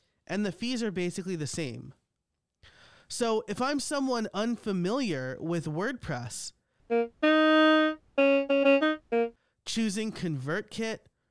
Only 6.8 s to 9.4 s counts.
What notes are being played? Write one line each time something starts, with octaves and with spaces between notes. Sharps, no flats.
A#3
D#4
C#4
C#4
C#4
D#4
A#3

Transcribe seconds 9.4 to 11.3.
choosing ConvertKit